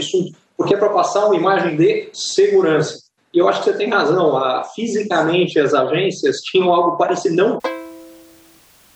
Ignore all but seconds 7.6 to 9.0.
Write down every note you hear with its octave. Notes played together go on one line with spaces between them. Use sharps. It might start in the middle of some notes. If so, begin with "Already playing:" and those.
E4 C5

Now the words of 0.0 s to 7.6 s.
isso, porque é para passar uma imagem de segurança. E eu acho que você tem razão, a, fisicamente as agências tinham algo parecido, não